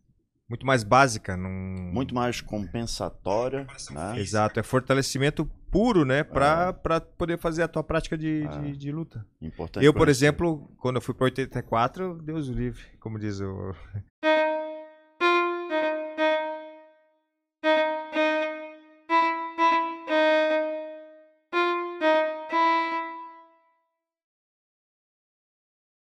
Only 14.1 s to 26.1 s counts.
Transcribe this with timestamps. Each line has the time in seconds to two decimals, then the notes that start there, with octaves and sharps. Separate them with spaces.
14.23 D#4
15.21 F4
15.70 D#4
16.18 D#4
17.64 D#4
18.13 D#4
19.10 E4
19.59 E4
20.08 D#4
21.53 F4
22.02 D#4
22.50 E4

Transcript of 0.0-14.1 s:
Muito mais básica. Não... Muito mais compensatória, né? Exato, é fortalecimento puro, né? Pra, pra poder fazer a tua prática de, Ah. de, de luta. Importante Eu, por conhecer. exemplo, quando eu fui pra 84, Deus o livre, como diz o,